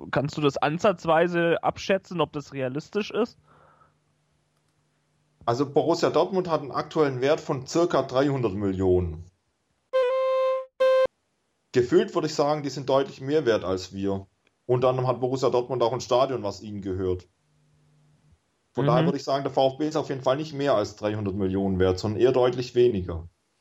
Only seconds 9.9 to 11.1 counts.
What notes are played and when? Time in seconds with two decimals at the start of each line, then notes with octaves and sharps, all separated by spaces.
9.94 C5
10.03 B4
10.10 C5
10.80 C5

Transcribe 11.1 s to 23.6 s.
Gefühlt würde ich sagen, die sind deutlich mehr wert als wir. Unter anderem hat Borussia Dortmund auch ein Stadion, was ihnen gehört. Von mhm. daher würde ich sagen, der VfB ist auf jeden Fall nicht mehr als 300 Millionen wert, sondern eher deutlich weniger.